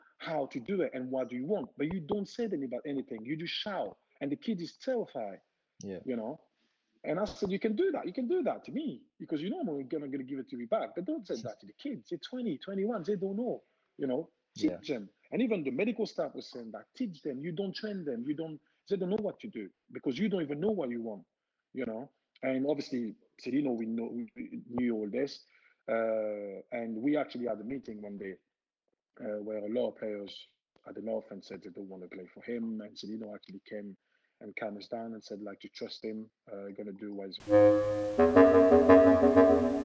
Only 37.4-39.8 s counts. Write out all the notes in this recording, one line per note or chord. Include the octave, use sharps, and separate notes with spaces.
G#2
E2
F#2
F#2
E2
F#2
F#2
E2
F#2
E2